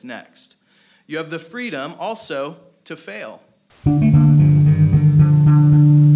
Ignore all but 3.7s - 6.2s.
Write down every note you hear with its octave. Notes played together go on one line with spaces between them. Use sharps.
D3 D4
A3
D3 A#3
G2 F3
G2 D#3
D3 D#3
D3 F3
D3
D3